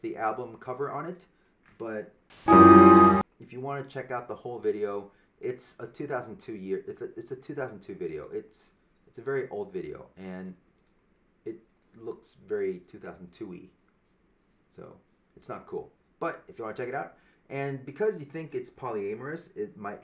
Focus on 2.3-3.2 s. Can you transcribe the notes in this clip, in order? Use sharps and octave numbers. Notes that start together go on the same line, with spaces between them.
F#2 G3 E4 F4 G#5 D#6